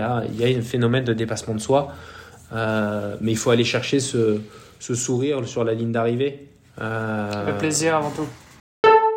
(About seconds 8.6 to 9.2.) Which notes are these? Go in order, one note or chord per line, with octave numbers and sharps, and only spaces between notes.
A4